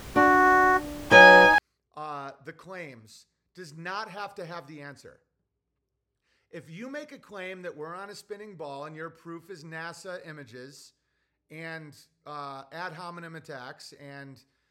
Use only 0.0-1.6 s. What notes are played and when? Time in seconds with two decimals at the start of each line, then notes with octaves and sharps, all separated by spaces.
0.16 D4 F#4
1.11 F#3 D#4 B4 G#5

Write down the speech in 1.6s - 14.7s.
uh, the claims, does not have to have the answer. If you make a claim that we're on a spinning ball and your proof is NASA images and uh, ad hominem attacks and